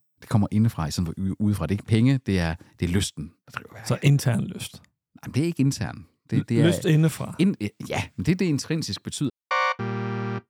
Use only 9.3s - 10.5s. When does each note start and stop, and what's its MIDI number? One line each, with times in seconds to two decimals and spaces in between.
9.51 9.72 72
9.51 9.72 74
9.51 9.72 78
9.51 9.72 82
9.51 9.72 85
9.51 9.72 86
9.79 10.38 46
9.79 10.38 55